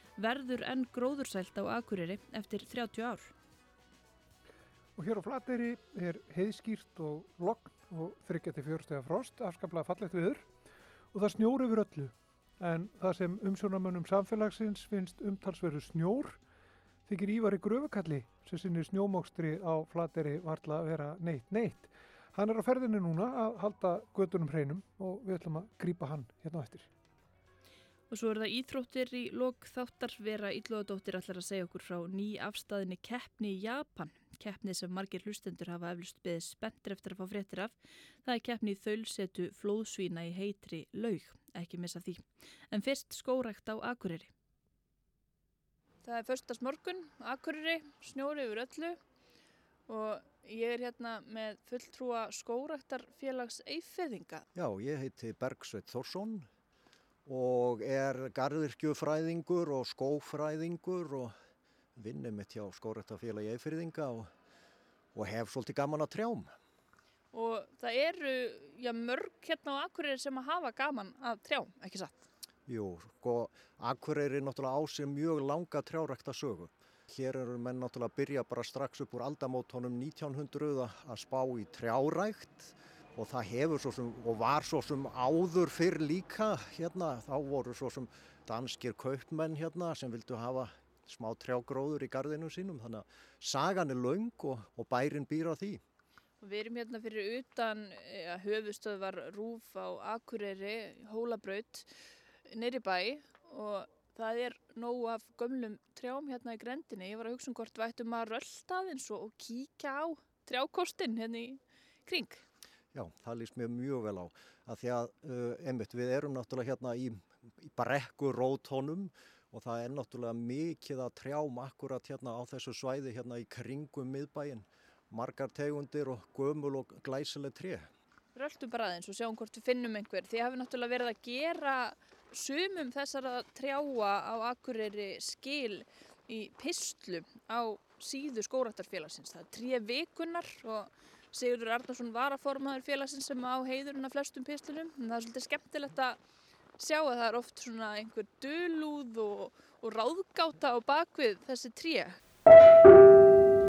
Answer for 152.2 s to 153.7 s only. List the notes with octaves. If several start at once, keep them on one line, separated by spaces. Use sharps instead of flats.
E5
G4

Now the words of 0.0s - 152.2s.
verður enn gróðursælt á Akureyri eftir 30 ár? Og hér á Flateri er heiðskýrt og logn og þryggjati fjörstega frost, afskaplega fallegt viður og það snjór yfir öllu. En það sem umsjónamönnum samfélagsins finnst umtalsveru snjór þykir Ívar í gröfukalli sem sinni snjómókstri á Flateri varla að vera neitt neitt. Hann er á ferðinni núna að halda gödunum hreinum og við ætlum að grýpa hann hérna á eftir. Og svo er það íþróttir í lok þáttar vera Íllóðadóttir allar að segja okkur frá ný afstæðinni keppni í Japan. Keppni sem margir hlustendur hafa eflust beðið spenntir eftir að fá fréttir af. Það er keppni í þaulsetu flóðsvína í heitri laug, ekki missa því. En fyrst skórækt á Akureyri. Það er förstast morgun, Akureyri, snjóri yfir öllu og ég er hérna með fulltrúa skóræktarfélags eifirðinga. Já, ég heiti Bergsveit Þórsson og er gardirkjufræðingur og skófræðingur og vinnum mitt hjá skóræktarfélagi eifirðinga og, og hef svolítið gaman að trjám. Og það eru já, mörg hérna á Akureyri sem að hafa gaman að trjám, ekki satt? Jú, sko, Akureyri er náttúrulega á sig mjög langa trjárækta sögu. Hér eru menn náttúrulega að byrja bara strax upp úr aldamótonum 1900 að spá í trjárækt og það hefur svo sem, og var svo sem áður fyrr líka hérna, þá voru svo sem danskir kaupmenn hérna sem vildu hafa smá trjágróður í gardinu sínum, þannig að sagan er laung og, og bærin býra því. Við erum hérna fyrir utan ja, höfustöðvar Rúf á Akureyri, Hólabraut neyri bæ og það er nógu af gömlum trjám hérna í grendinni. Ég var að hugsa um hvort við ættum að rölda aðeins og, kíkja á trjákostin hérna í kring. Já, það líst mér mjög vel á. Að því að, uh, einmitt, við erum náttúrulega hérna í, í brekku rótónum og það er náttúrulega mikið að trjám akkurat hérna á þessu svæði hérna í kringum miðbæin. Margar tegundir og gömul og glæsileg tré. Röldum bara aðeins og sjáum hvort við finnum einhver. Þið hafi náttúrulega verið að gera sumum þessara trjáa á Akureyri skil í pislum á síðu skóraktarfélagsins. Það er tré vikunar og Sigurður Arnarsson var að formaður félagsins sem á heiðurinn af flestum pislunum. En það er svolítið skemmtilegt að sjá að það er oft svona einhver dölúð og, og ráðgáta á bakvið þessi tré.